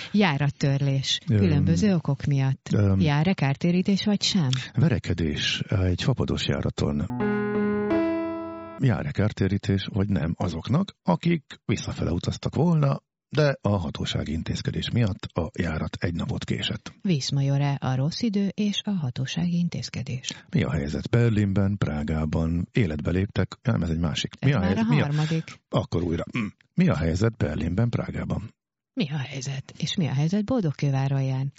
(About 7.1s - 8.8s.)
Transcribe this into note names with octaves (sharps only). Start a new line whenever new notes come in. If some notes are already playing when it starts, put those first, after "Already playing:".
Already playing: B2
G#3
G#3
E4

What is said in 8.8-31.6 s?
Jár-e kártérítés, vagy nem azoknak, akik visszafele utaztak volna, de a hatósági intézkedés miatt a járat egy napot késett. Viszmajor-e a rossz idő és a hatósági intézkedés? Mi a helyzet Berlinben, Prágában? Életbe léptek? Nem, ez egy másik. Ez mi a helyzet? A harmadik. Mi a... Akkor újra. Hm. Mi a helyzet Berlinben, Prágában? Mi a helyzet? És mi a helyzet Boldogkővárolján?